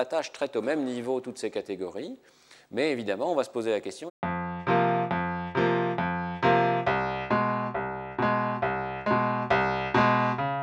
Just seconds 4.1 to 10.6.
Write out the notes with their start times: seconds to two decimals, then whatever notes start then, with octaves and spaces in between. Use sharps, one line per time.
4.23 F2
4.67 C3 F3 A#3
5.11 F2
5.55 C3 F3 A#3
5.98 F2
6.43 C3 F3 A#3
6.86 C2
7.30 B2 G#3
7.74 C2
8.19 B2 G#3
8.62 C2
9.06 B2 G#3
9.50 C2
9.94 B2 G#3
10.38 C#3